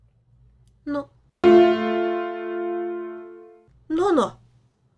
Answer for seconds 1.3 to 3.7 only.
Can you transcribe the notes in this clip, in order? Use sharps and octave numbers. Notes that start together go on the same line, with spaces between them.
A3 F4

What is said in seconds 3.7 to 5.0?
诺诺，